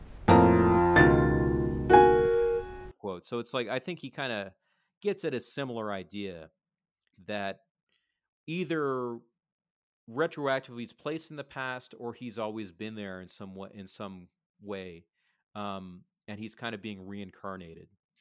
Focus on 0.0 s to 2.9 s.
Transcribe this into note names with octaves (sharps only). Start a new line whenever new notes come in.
F2 A2 A#3 F4 A#4
C#2 B2 D#3 A6
F#4 A#4 G#5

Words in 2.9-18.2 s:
Quote. So it's like I think he kind of gets at a similar idea that either retroactively he's placed in the past or he's always been there in some way in some way um, and he's kind of being reincarnated